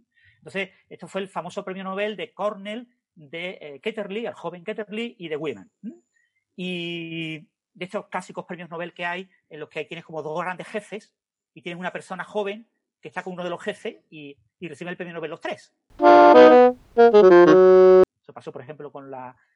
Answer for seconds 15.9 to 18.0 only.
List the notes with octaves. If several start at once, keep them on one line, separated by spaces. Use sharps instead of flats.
D4 F4
B3 D#4
B3
A#3
G#3
F#3
F3
D#3 F#3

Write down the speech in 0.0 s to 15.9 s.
Entonces, esto fue el famoso premio Nobel de Cornell de eh, Ketterle, el joven Ketterle, y de Wiman. Y de estos clásicos premios Nobel que hay, en los que tienes como dos grandes jefes y tienes una persona joven que está con uno de los jefes y, y recibe el premio Nobel los tres.